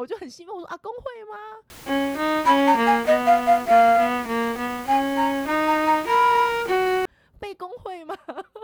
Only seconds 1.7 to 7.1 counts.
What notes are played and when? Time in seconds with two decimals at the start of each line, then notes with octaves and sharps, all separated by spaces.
1.86 C#4
2.17 D#4
2.46 C#4 B5
2.67 A#5
2.77 A#3
2.87 G#5
3.07 B3 D#5
3.27 F5
3.47 F5
3.67 A#3 F5
3.97 B3
4.27 A#3
4.57 B3
4.87 C#4 G#5
5.17 A#5
5.47 D#4 A#5
5.68 A#5
5.87 A#5
6.07 A#4 B5
6.67 F#4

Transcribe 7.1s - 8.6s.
背公会吗？